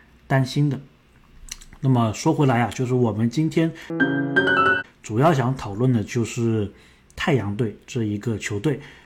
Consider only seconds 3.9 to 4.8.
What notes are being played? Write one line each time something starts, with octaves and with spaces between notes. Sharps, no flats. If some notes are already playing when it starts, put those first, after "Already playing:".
Already playing: E3
C#3 G6
F#3 G6
F#6
E6
F#6